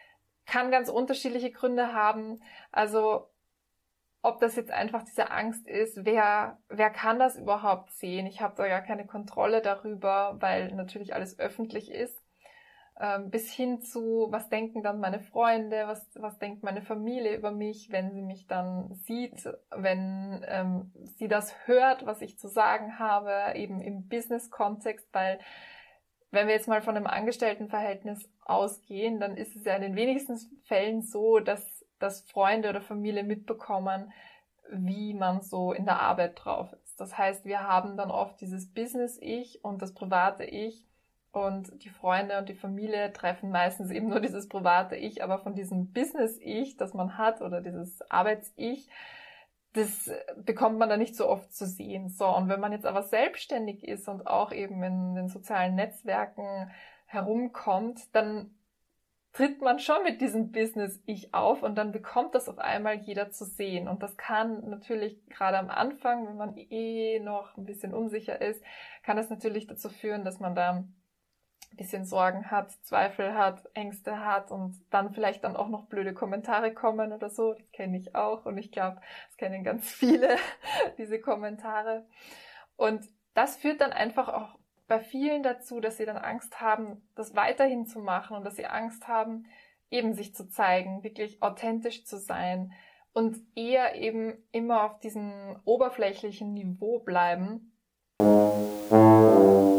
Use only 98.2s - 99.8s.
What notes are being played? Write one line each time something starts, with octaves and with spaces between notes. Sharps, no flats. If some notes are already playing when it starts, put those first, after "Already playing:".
Already playing: G#2
A2
G2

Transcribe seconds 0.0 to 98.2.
kann ganz unterschiedliche Gründe haben. Also ob das jetzt einfach diese Angst ist, wer, wer kann das überhaupt sehen? Ich habe da ja keine Kontrolle darüber, weil natürlich alles öffentlich ist bis hin zu, was denken dann meine Freunde, was, was denkt meine Familie über mich, wenn sie mich dann sieht, wenn ähm, sie das hört, was ich zu sagen habe, eben im Business-Kontext, weil wenn wir jetzt mal von einem Angestelltenverhältnis ausgehen, dann ist es ja in den wenigsten Fällen so, dass, dass Freunde oder Familie mitbekommen, wie man so in der Arbeit drauf ist. Das heißt, wir haben dann oft dieses Business-Ich und das private Ich und die Freunde und die Familie treffen meistens eben nur dieses private Ich, aber von diesem Business-Ich, das man hat, oder dieses Arbeits-Ich, das bekommt man da nicht so oft zu sehen. So, und wenn man jetzt aber selbstständig ist und auch eben in den sozialen Netzwerken herumkommt, dann tritt man schon mit diesem Business-Ich auf und dann bekommt das auf einmal jeder zu sehen. Und das kann natürlich gerade am Anfang, wenn man eh noch ein bisschen unsicher ist, kann das natürlich dazu führen, dass man da bisschen Sorgen hat, Zweifel hat, Ängste hat und dann vielleicht dann auch noch blöde Kommentare kommen oder so. Das kenne ich auch und ich glaube, das kennen ganz viele, diese Kommentare. Und das führt dann einfach auch bei vielen dazu, dass sie dann Angst haben, das weiterhin zu machen und dass sie Angst haben, eben sich zu zeigen, wirklich authentisch zu sein und eher eben immer auf diesem oberflächlichen Niveau bleiben